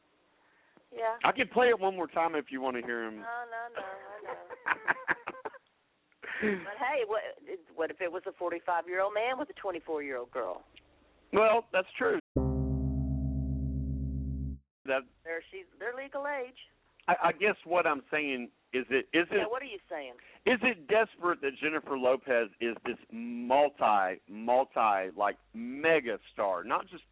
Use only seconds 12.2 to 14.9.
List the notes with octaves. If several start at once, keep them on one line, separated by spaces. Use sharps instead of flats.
C#2 C3